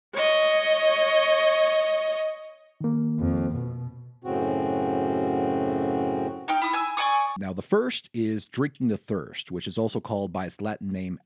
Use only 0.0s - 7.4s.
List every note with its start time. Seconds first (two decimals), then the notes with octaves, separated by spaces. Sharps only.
0.14 C#5 D#5
2.81 D#3 A#3
3.19 F2
3.56 B2
4.24 F#2 A2 C#3 C4 F#4
6.48 D#4 G5 F6
6.62 E4 D#6
6.73 G#5 E6
6.97 D5 G#5 C#6 D#6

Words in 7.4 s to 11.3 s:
Now, the first is drinking to thirst, which is also called by its Latin name